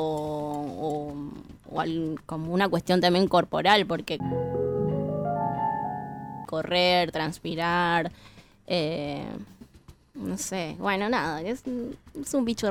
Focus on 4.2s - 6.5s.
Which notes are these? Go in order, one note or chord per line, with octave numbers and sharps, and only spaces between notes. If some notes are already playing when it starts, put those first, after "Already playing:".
Already playing: F1 F2 F3 G#5
B4
G#4
G#1 G#2 F#3 G#4
C#5
D5
F5
A5
C#2 C#3 F3 G#5
A5
G#5
F#5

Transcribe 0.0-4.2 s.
o, o- o al- como una cuestión también corporal, porque